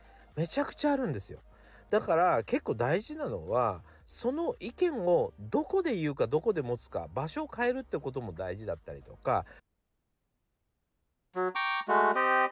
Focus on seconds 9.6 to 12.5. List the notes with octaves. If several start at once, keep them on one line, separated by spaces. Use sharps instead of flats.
F#3
G5 A#5 C#6 D6
G#3 A3 F#4
C4 G4 D#5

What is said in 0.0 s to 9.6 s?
めちゃくちゃあるんですよだから結構大事なのはその意見をどこで言うかどこで持つか場所を変えるってことも大事だったりとか